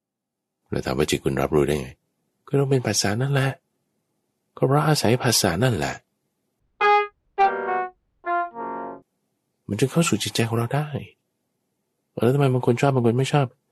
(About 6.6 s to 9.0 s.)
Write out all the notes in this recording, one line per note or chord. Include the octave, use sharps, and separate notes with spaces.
G#4
B2 G3 A#3 G4
F#4
F4
F#2 C#3 F3 A#3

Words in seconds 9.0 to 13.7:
มันจึงเข้าสู่จิตใจของเราได้แล้วทำไมบางคนชอบบางคนไม่ชอบ